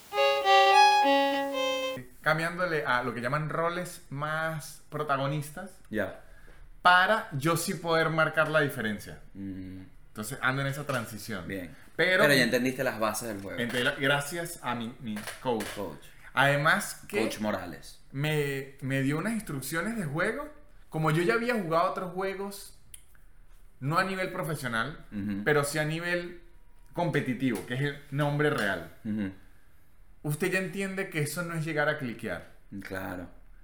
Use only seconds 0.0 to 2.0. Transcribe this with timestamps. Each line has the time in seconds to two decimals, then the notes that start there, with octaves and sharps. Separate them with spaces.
0.13 G#4 C#5
0.43 G4 C#5
0.73 G#5
1.03 C#4
1.54 C5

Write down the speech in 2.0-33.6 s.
cambiándole a lo que llaman roles más protagonistas Ya. para yo sí poder marcar la diferencia. Mm, Entonces, ando en esa transición. bien. Pero, ya entendiste las bases del juego. la- gracias a mi, mi coach. Coach. Además que Coach Morales. me, me dio unas instrucciones de juego. Como yo ya había jugado otros juegos, no a nivel profesional, Ujú. pero sí a nivel competitivo, que es el nombre real. Ujú. Usted ya entiende que eso no es llegar a cliquear. Claro.